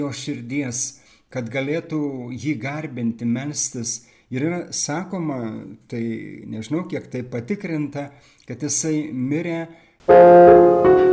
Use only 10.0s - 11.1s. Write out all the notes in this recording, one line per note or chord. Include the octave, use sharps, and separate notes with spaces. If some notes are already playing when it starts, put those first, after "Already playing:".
F3 G#4
G#4
F#4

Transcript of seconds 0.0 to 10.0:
jo širdies kad galėtų jį garbinti, melstis. Ir yra sakoma, tai nežinau, kiek tai patikrinta, kad jisai mirė